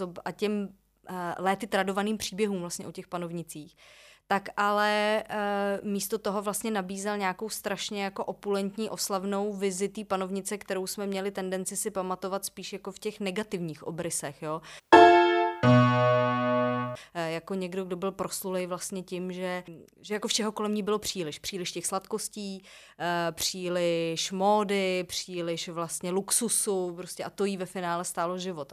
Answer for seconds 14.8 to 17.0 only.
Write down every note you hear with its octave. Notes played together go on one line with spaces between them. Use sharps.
F4 A4 A5 G#6
B2